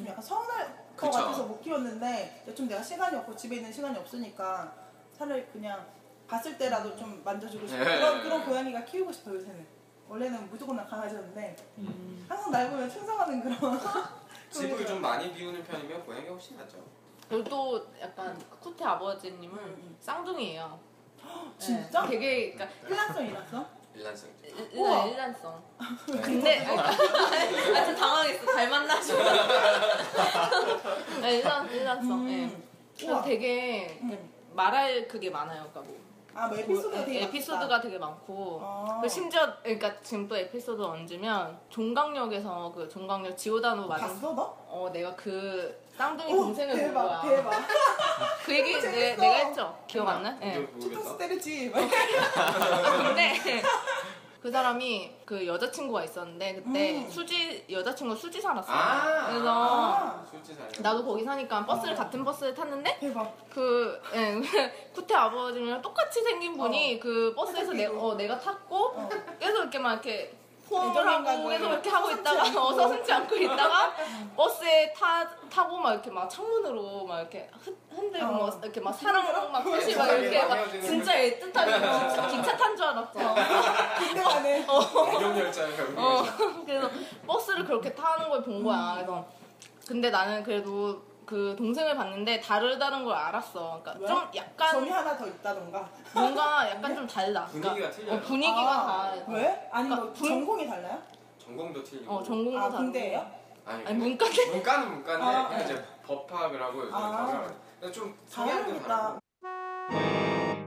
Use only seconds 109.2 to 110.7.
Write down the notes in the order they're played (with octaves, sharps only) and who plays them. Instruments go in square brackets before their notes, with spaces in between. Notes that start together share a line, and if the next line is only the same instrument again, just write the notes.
[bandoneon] F#4
[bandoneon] F2 E3 A#5 [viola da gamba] G#2 D#3 G3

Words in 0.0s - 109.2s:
좀 약간 서운할 것 그쵸. 같아서 못 키웠는데 요즘 내가 시간이 없고 집에 있는 시간이 없으니까 차라리 그냥 봤을 때라도 좀 만져주고 싶어 네. 그런, 그런 고양이가 키우고 싶어 요새는 원래는 무조건 나 강아지였는데 음. 항상 날 보면 충성하는 그런 집을 좀 많이 비우는 편이면 고양이가 훨씬 낫죠. 그리고 또 약간 쿠테 아버지님은 음. 쌍둥이에요. 진짜? 네, 되게 그러니까 일란성 일란성? 일란성. 우와. 일란 일란성. 근데 아좀 당황했어. 잘 만나죠. 네, 일란 일란성. 예. 음. 그래서 우와. 되게 음. 말할 그게 많아요. 그러니까 뭐 아, 뭐 에피소드가 되게 에피소드가. 되게 많고 아. 그 심지어 그러니까 지금 또 에피소드 얹으면 종강역에서 그 종강역 지오다노 맞은 봤어 너? 어 내가 그 쌍둥이 오, 동생을 본 대박 거야. 대박 그 얘기 내, 재밌어. 내가 했죠. 기억 안 나? 예. 이거 뒤통수 모르겠다. 때리지 근데 그 사람이 그 여자친구가 있었는데 그때 음. 수지 여자친구 수지 살았어요. 아. 그래서 아, 나도 거기 사니까 버스를 같은 버스를 탔는데 대박 그 예, 쿠테 아버지랑 똑같이 생긴 분이 그 버스에서 내, 똑같이 어, 내가 탔고 어. 계속 이렇게 막 이렇게 포옹을 애정인가 하고 계속 뭐야. 이렇게 하고 있다가. 어, 서슴지 않고 있다가 버스에 타, 타고 막 이렇게 막 창문으로 막 이렇게 흔- 흔들고 어. 막 이렇게 막 사랑 막 표시 막 이렇게 막 진짜 애틋하게 진짜 기차 탄줄 알았어. 근데 가네 애경 열차가 어, 그래서 버스를 그렇게 타는 걸본 거야. 그래서 근데 나는 그래도 그 동생을 봤는데 다르다는 걸 알았어. 그러니까 왜? 좀 약간 점이 하나 더 있다던가 뭔가 약간 좀 달라. 분위기가 그러니까, 틀려요. 어, 분위기가 아, 다. 왜? 아니 뭐 그러니까 분- 전공이 달라요? 전공도 틀리고 어, 전공도 아 다르고. 군대예요? 아니, 아니, 문과대. 문과는 문과인데 아, 그냥 네. 이제 법학을 하고 요즘 아. 가면 근데 좀 성향도 다르고